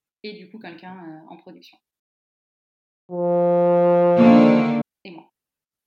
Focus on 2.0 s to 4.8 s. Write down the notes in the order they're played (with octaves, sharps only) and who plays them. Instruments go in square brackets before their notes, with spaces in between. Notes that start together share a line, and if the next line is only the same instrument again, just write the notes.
[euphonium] F3
[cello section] D3 D#3 A#3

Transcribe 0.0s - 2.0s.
et du coup quelqu'un en production